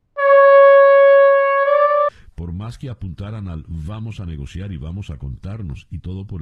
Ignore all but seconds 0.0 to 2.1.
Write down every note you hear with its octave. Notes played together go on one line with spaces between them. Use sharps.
C#5
D5